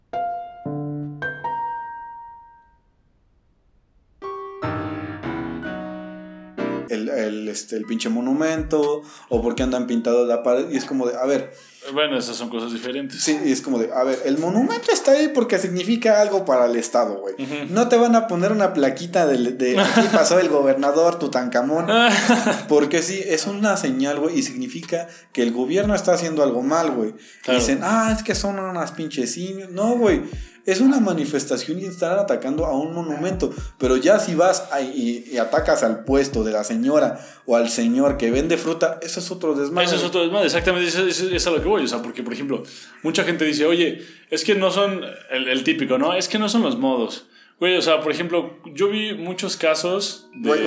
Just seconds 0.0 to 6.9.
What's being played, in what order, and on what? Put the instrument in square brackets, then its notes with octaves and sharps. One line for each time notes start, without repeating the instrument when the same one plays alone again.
[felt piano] F5
D3
G6
A#5
[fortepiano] G4 C#6
A1 G2 D#3 D#5 E6
C#2 B2 E3
F#3 D#4 F#6
C3 G3 A#3 D4 E4